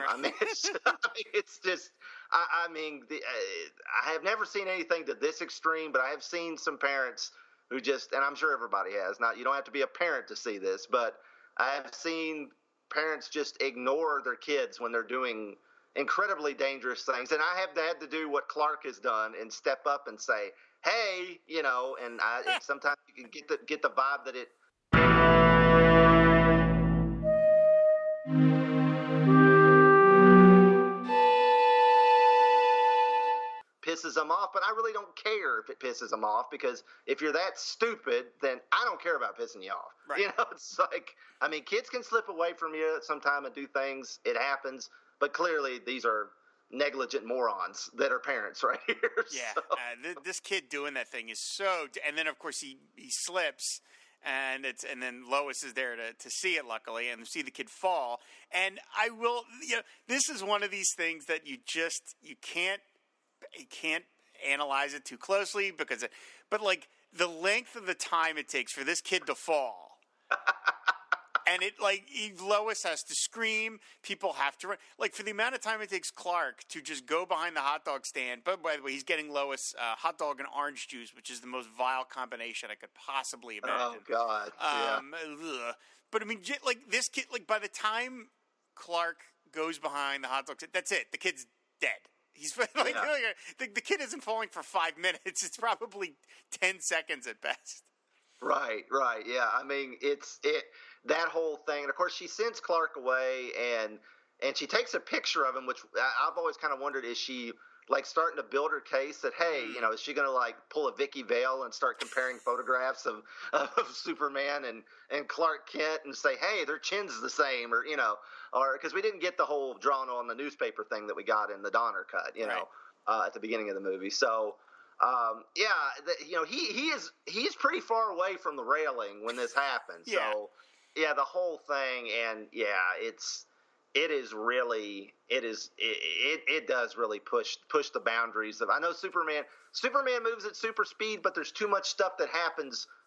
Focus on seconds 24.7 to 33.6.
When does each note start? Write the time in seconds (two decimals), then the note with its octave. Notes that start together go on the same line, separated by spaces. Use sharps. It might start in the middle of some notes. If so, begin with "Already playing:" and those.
24.93 A1 B2 E3
27.24 D#5
28.24 D#3 C4
29.29 G4
29.99 F#3 B3
31.06 B4 A5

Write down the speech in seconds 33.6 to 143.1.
pisses them off, but I really don't care if it pisses them off because if you're that stupid, then I don't care about pissing you off. Right. You know, it's like I mean, kids can slip away from you at some time and do things. It happens, but clearly these are negligent morons that are parents right here. Yeah, So- uh, th- this kid doing that thing is so. And then of course he he slips, and it's and then Lois is there to to see it luckily and see the kid fall. And I will, you know, this is one of these things that you just you can't you can't analyze it too closely because it, but like the length of the time it takes for this kid to fall. And it like Lois has to scream. People have to run. Like for the amount of time it takes Clark to just go behind the hot dog stand. But by the way, he's getting Lois uh, hot dog and orange juice, which is the most vile combination I could possibly imagine. oh. God, yeah. Um, ugh. But I mean, like this kid, like by the time Clark goes behind the hot dog. stand, That's it. The kid's dead. He's like, Yeah. like, the, the kid isn't falling for five minutes. It's probably ten seconds at best. Right, right. Yeah. I mean, it's it that whole thing. And of course, she sends Clark away and and she takes a picture of him, which I've always kind of wondered is she like starting to build her case that hey, you know, is she going to like pull a Vicky Vale and start comparing photographs of of Superman and and Clark Kent and say, hey, their chins the same, or you know, or because we didn't get the whole drawn on the newspaper thing that we got in the Donner cut, you Right. know, uh, at the beginning of the movie. So um, yeah, the, you know, he he is he's pretty far away from the railing when this happens. Yeah. So yeah, the whole thing, and yeah, it's it is really it is it, it it does really push push the boundaries of. I know Superman Superman moves at super speed, but there's too much stuff that happens